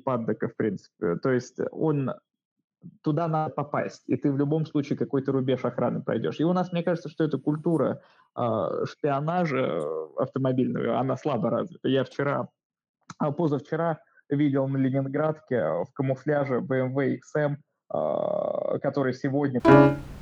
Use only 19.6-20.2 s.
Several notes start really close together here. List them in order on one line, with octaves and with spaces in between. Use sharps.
E4 C#3 D4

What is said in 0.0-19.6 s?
паддека, в принципе. То есть он туда надо попасть, и ты в любом случае какой-то рубеж охраны пройдешь. И у нас, мне кажется, что эта культура э, шпионажа автомобильного, она слабо развита. Я вчера, а позавчера видел на Ленинградке в камуфляже BMW XM, э, который сегодня